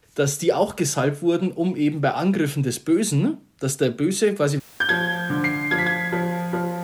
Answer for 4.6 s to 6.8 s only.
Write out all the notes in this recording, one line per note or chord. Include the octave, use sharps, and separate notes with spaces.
G6
F3 G#6
D3
C7
F3 G#6
B6
G#6
F3
F3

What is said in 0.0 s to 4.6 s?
Dass die auch gesalbt wurden, um eben bei Angriffen des Bösen, dass der Böse, quasi